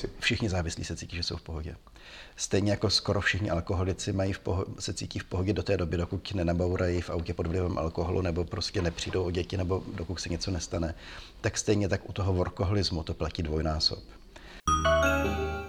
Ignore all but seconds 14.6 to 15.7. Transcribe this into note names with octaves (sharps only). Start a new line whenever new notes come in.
D#2 D#6
E5 C#6 F#6
C#4 F6 E7
G#2 G4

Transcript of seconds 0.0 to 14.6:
všichni závislí se cítí, že jsou v pohodě. Stejně jako skoro všichni alkoholici mají v poho- se cítí v pohodě do té doby, dokud nenabourají v autě pod vlivem alkoholu nebo prostě nepřijdou o děti nebo dokud se něco nestane, tak stejně tak u toho workoholismu to platí dvojnásob.